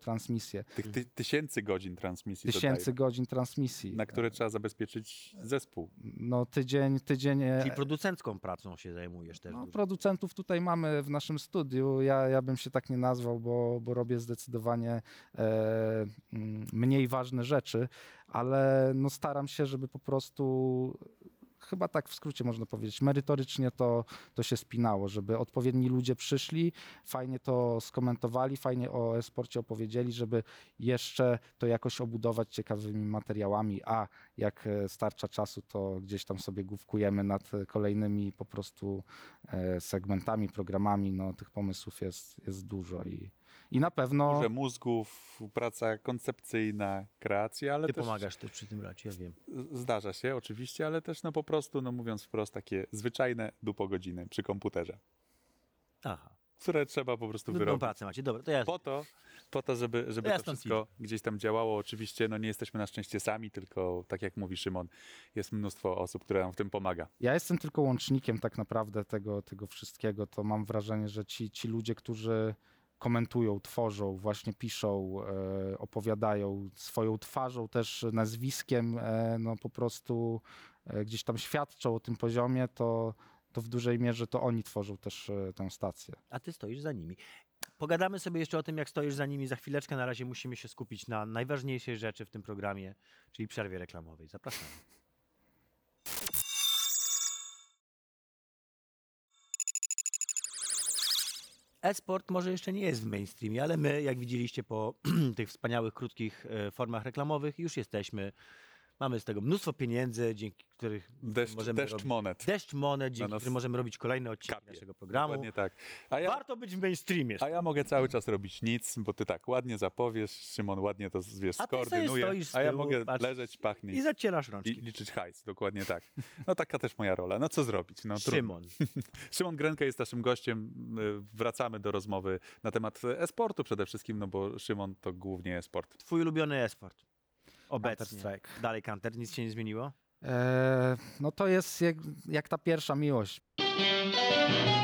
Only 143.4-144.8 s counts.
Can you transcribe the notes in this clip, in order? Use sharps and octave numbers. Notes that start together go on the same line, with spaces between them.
G4
G3
B4 F#5
D4
B2 G3
G#4